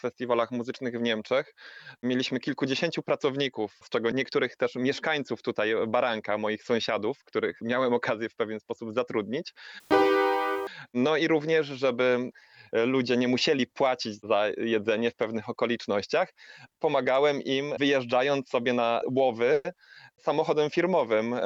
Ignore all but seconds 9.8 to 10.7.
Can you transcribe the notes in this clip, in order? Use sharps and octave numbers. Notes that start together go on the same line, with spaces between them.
D#4 G4 B4